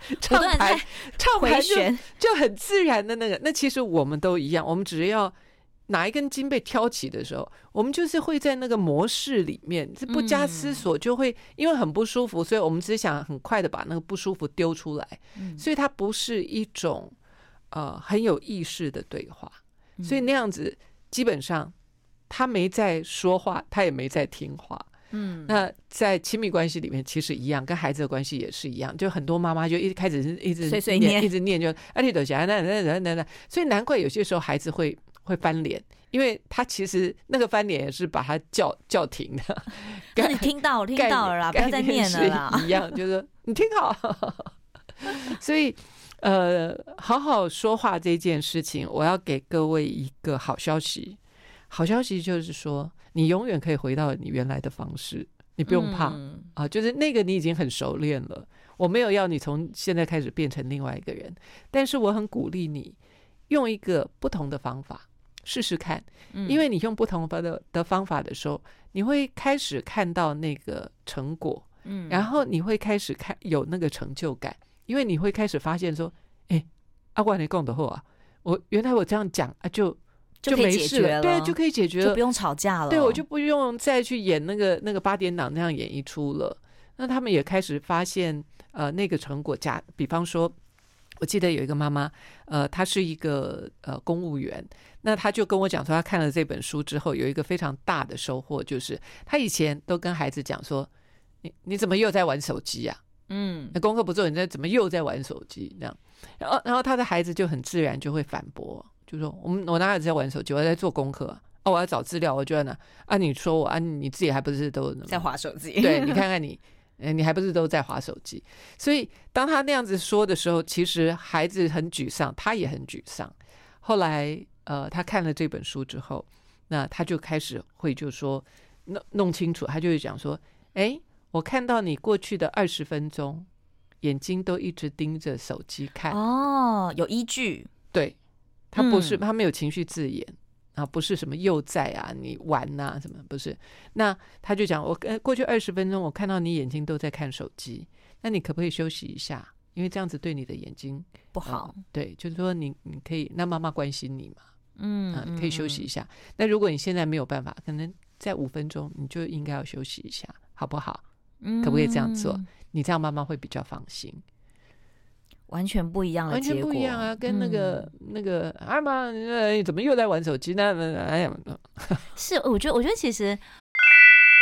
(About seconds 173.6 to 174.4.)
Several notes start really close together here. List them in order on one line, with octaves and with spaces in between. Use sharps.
C7 F#6 E7 D7 B6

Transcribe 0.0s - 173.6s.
唱牌，唱牌就就很自然的那个。那其实我们都一样，我们只要哪一根筋被挑起的时候，我们就是会在那个模式里面，是不加思索就会，因为很不舒服，所以我们只想很快的把那个不舒服丢出来。所以它不是一种呃很有意识的对话，所以那样子基本上他没在说话，他也没在听话。嗯，那在亲密关系里面其实一样，跟孩子的关系也是一样。就很多妈妈就一开始是一直碎碎念，一直念就啊，你都想那那那那那，所以难怪有些时候孩子会会翻脸，因为他其实那个翻脸也是把他叫叫停的。那你听到，我听到了啦，不要再念了啦。一样，就是你听好。所以，呃，好好说话这件事情，我要给各位一个好消息。好消息就是说，你永远可以回到你原来的方式，你不用怕、嗯、啊。就是那个你已经很熟练了。我没有要你从现在开始变成另外一个人，但是我很鼓励你用一个不同的方法试试看。因为你用不同的的方法的时候，你会开始看到那个成果，嗯，然后你会开始看有那个成就感，因为你会开始发现说，哎，阿冠你讲的话，我原来我这样讲啊就。就没事了，对，就可以解决了，就不用吵架了。对，我就不用再去演那个那个八点档那样演一出了。那他们也开始发现，呃，那个成果假，比方说，我记得有一个妈妈，呃，她是一个呃公务员，那她就跟我讲说，她看了这本书之后，有一个非常大的收获，就是她以前都跟孩子讲说，你你怎么又在玩手机呀？嗯，那功课不做，你这怎么又在玩手机？这样，然后然后他的孩子就很自然就会反驳。就说我们我哪有在玩手机？我在做功课啊！哦，我要找资料，我就在那啊！你说我啊，你自己还不是都在划手机？对，你看看你，你还不是都在划手机？所以当他那样子说的时候，其实孩子很沮丧，他也很沮丧。后来呃，他看了这本书之后，那他就开始会就说弄弄清楚，他就会讲说：哎，我看到你过去的二十分钟，眼睛都一直盯着手机看。哦，有依据，对。他不是，他没有情绪字眼啊，不是什么又在啊，你玩呐、啊、什么？不是，那他就讲，我呃过去二十分钟，我看到你眼睛都在看手机，那你可不可以休息一下？因为这样子对你的眼睛不好。呃、对，就是说你你可以，那妈妈关心你嘛，嗯、呃，可以休息一下。那如果你现在没有办法，可能在五分钟，你就应该要休息一下，好不好？可不可以这样做？你这样妈妈会比较放心。完全不一样的完全不一样啊！跟那个、嗯、那个阿妈，呃，怎么又在玩手机呢？哎呀，是，我觉得，我觉得其实